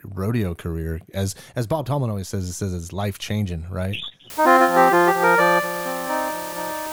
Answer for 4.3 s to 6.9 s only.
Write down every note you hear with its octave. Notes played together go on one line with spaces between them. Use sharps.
D#4
C4 F4
F4
F3
G4
F3 F4
G4
F3
A#4
F3 D5
F3
C4
D#4
F3
D#4